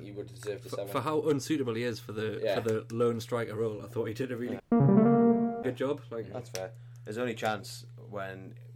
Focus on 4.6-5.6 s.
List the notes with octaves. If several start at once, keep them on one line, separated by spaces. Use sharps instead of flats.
A#3
C#3
G3
A3
A#3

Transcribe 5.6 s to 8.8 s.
good job. Like mm-hmm. That's fair. His only chance when